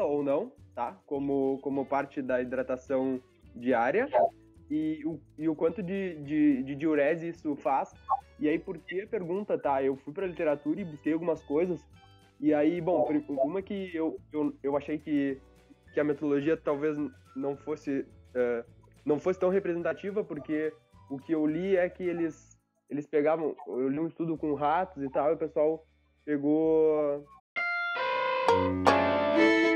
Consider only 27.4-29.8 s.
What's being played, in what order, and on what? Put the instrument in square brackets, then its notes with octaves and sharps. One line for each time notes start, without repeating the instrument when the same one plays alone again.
[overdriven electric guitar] F5
B4 C5
[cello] F#2 [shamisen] A#4
[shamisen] F3 G#3 C#4 [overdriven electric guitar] A3 D4
[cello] E4 A4